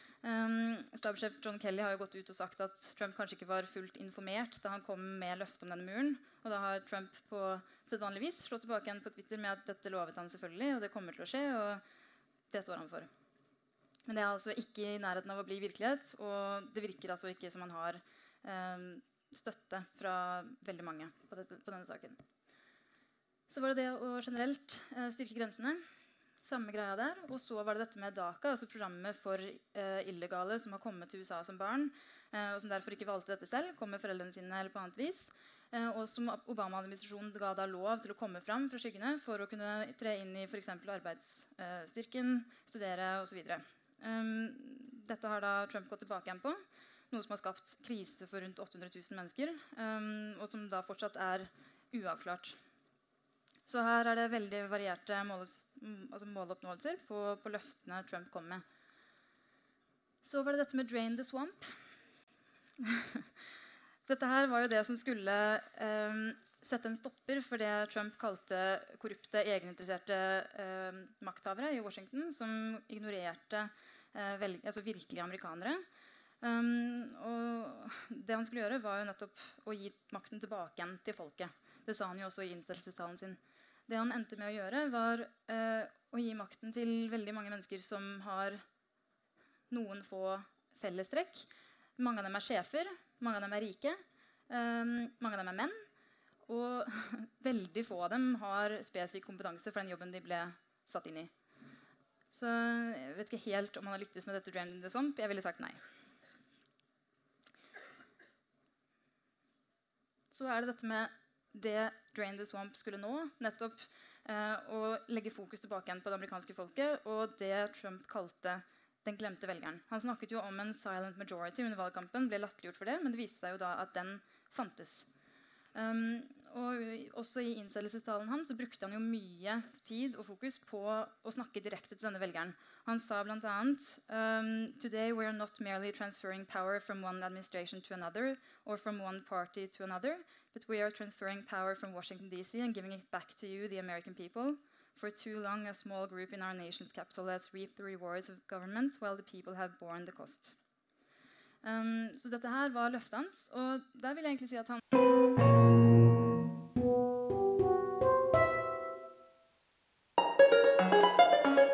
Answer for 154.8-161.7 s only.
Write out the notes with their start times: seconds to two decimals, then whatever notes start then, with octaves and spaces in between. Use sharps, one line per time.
154.93 C4 B4
155.37 E2 A#2 A#3 C#5
156.76 B3
157.30 G4
157.59 F#4
158.01 C5
158.34 E5
160.18 A#5
160.39 C#5
160.52 A#4
160.64 C#5
160.79 F#3
160.92 G#4
161.03 B5
161.19 F5
161.32 D5
161.45 C#4
161.57 C#5